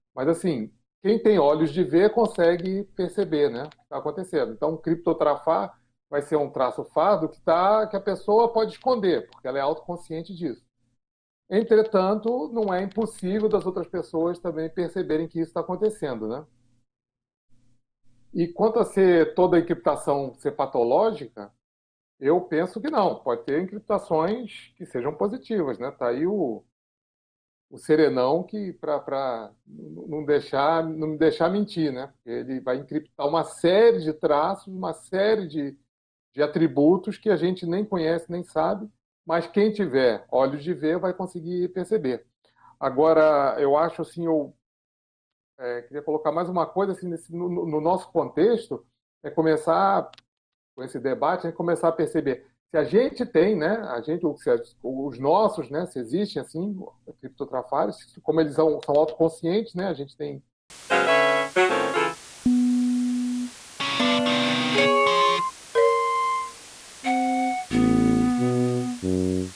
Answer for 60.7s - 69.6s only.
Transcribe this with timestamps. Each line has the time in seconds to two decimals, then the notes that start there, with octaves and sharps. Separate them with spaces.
60.90 C#3 F#3 G#3 B3 C5 F5
61.07 D3 C#4 B4 C#5 E5
61.56 F#3
61.69 A2 D#3 C4 C#4 F4 A4
61.94 C#3 E3 F4 A4
62.46 B3
63.81 C2 C#4
64.00 G2 D3 B3 D4
64.26 C3 D#3
64.74 G#4 C#5
65.07 F3 C6
65.75 A#4 C#5 C6
67.05 C4 F#5
67.71 A1 B3
68.39 B2
69.03 F#2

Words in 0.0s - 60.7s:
mas assim, quem tem olhos de ver consegue perceber, né? O que está acontecendo. Então, criptotrafar vai ser um traço fardo que, tá, que a pessoa pode esconder, porque ela é autoconsciente disso. Entretanto, não é impossível das outras pessoas também perceberem que isso está acontecendo, né? E quanto a ser toda a encriptação ser patológica, eu penso que não. Pode ter encriptações que sejam positivas, né? Tá aí o, o serenão que para não deixar não me deixar mentir, né? Ele vai encriptar uma série de traços, uma série de, de atributos que a gente nem conhece nem sabe mas quem tiver olhos de ver vai conseguir perceber. Agora, eu acho assim, eu é, queria colocar mais uma coisa assim, nesse, no, no, nosso contexto, é começar, com esse debate, é começar a perceber se a gente tem, né, a gente, se, os nossos, né, se existem assim, criptotrafários, como eles são, são autoconscientes, né, a gente tem,